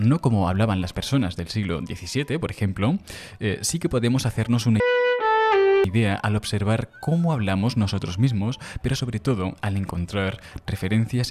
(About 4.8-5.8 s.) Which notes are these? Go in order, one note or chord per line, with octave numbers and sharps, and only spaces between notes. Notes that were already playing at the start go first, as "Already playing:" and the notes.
Already playing: B4
A4
G4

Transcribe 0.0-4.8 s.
no como hablaban las personas del siglo XVII, por ejemplo, eh, sí que podemos hacernos una